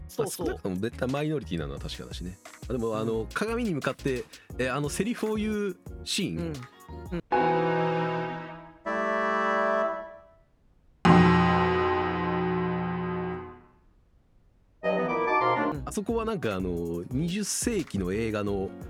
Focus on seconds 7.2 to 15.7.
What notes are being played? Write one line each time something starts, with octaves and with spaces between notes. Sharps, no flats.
B2 E3 C4 D#4 F#4 B4 G#5
G3 A3 E4 D5 E5
F2 G#2 B2
E2 G2 F#3 D#5
E3 B3
A#2 E4 D6
D#4 F#4 A5 D6
D#2 G#2 B2 F5 A#5 C6
D#3 F#3 A3 A#3 D4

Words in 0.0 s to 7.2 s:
そうそう。まあ少なくとも絶対マイノリティなのは確かだしね。でもあの鏡に向かってえあのセリフを言うシーン、うん。